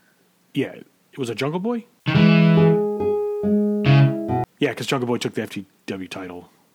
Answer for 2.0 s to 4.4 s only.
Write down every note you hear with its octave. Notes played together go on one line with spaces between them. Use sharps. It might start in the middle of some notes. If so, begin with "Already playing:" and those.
D#3
E3 G#3
G#4
G#4
G#3
C#3 E4
B2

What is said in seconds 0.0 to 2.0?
yeah, it was a Jungle Boy.